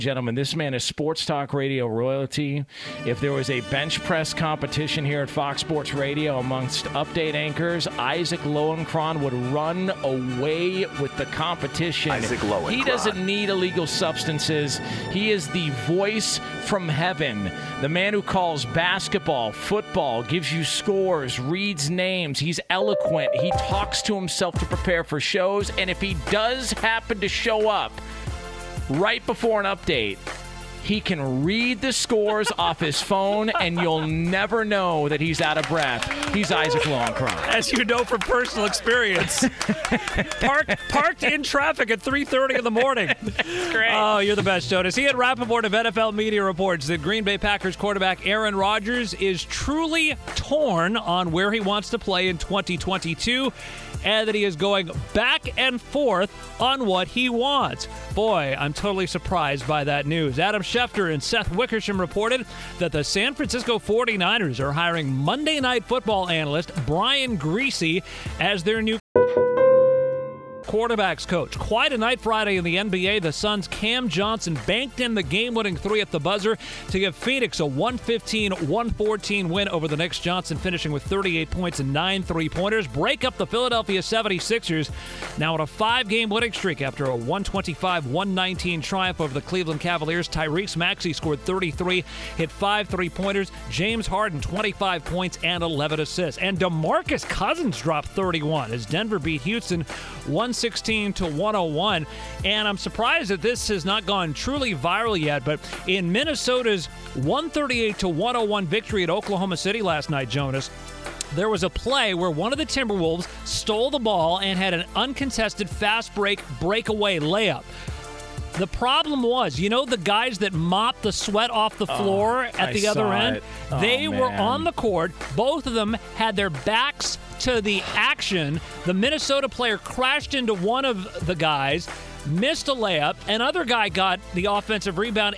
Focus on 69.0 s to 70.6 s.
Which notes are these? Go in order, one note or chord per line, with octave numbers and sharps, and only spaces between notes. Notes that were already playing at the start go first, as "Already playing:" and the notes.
B4
B4
C5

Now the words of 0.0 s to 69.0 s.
gentlemen, this man is Sports Talk Radio royalty. If there was a bench press competition here at Fox Sports Radio amongst update anchors, Isaac Lowenkron would run away with the competition. Isaac He doesn't need illegal substances. He is the voice from heaven, the man who calls basketball, football, gives you scores, reads names. He's eloquent. He talks to himself to prepare for shows. And if he does happen to show up, right before an update, he can read the scores off his phone, and you'll never know that he's out of breath. He's Isaac Lowenkron. as you know from personal experience. parked, parked in traffic at 3.30 in the morning. Great. Oh, you're the best, Jonas. He Ian Rapoport of NFL Media reports that Green Bay Packers quarterback Aaron Rodgers is truly torn on where he wants to play in 2022 and that he is going back and forth on what he wants. Boy, I'm totally surprised by that news. Adam Schefter and Seth Wickersham reported that the San Francisco 49ers are hiring Monday Night Football analyst Brian Griese as their new